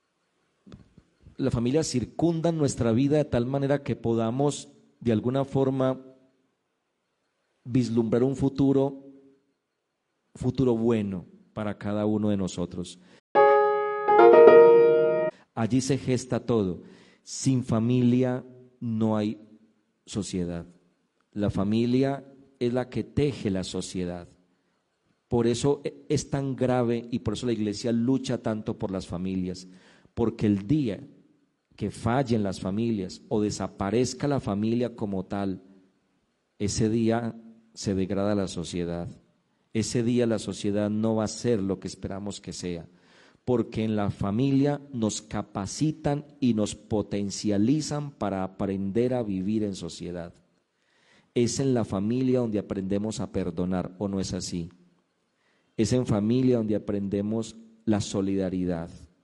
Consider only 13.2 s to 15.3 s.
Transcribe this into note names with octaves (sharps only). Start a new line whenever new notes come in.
G#4 C#5
G#4
F4 A#4
A#4 D#5
A#4 D#5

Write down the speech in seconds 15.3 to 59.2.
Allí se gesta todo. Sin familia no hay sociedad. La familia es la que teje la sociedad. Por eso e, es tan grave y por eso la iglesia lucha tanto por las familias. Porque el día que fallen las familias o desaparezca la familia como tal, ese día se degrada la sociedad. Ese día la sociedad no va a ser lo que esperamos que sea porque en la familia nos capacitan y nos potencializan para aprender a vivir en sociedad. Es en la familia donde aprendemos a perdonar, ¿o no es así? Es en familia donde aprendemos la solidaridad,